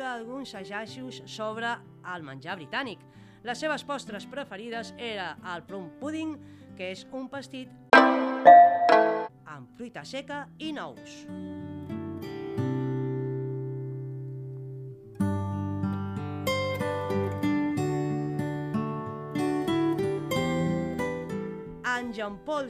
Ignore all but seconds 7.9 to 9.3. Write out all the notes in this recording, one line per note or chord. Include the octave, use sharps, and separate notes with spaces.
C4 E4 D5
D#5 F5
E3 A3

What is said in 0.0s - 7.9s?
alguns assajos sobre el menjar britànic. Les seves postres preferides era el plum pudding, que és un pastit